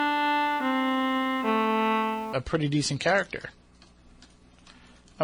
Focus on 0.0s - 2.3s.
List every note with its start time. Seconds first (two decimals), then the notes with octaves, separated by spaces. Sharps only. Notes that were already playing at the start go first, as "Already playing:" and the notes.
Already playing: D4
0.62 C4
1.44 A3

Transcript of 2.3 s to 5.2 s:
a pretty decent character. I